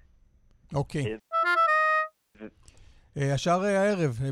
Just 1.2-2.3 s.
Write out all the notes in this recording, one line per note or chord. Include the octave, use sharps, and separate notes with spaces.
E5
F4
E5
D#5